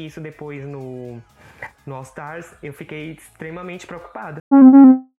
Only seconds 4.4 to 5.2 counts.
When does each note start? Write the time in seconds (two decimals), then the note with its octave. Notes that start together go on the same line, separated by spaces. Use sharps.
4.51 C#4
4.62 C4
4.73 C#4
4.84 C4